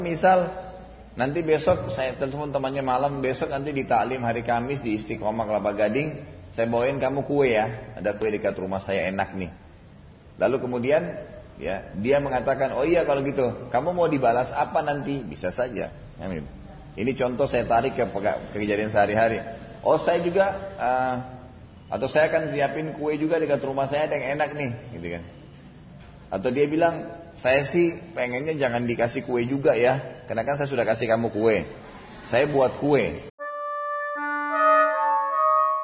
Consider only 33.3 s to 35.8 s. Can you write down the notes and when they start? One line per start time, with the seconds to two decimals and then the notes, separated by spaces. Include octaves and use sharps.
33.40 D5
34.16 D4
34.52 D#5
34.94 C#5 A5
35.32 D#5 C#6